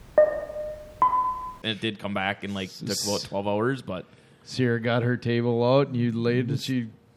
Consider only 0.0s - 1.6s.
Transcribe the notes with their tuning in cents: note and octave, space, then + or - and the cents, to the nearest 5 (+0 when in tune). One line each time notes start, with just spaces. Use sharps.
D#5 -40
B5 +45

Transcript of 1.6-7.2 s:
And it did come back in like took about twelve hours, but Sierra got her table out, and you laid, and she